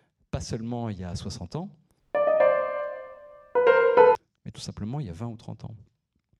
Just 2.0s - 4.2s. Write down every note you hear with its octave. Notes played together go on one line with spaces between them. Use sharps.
D5
D#5
C5 D5
B4
A#4 C5
A4 B4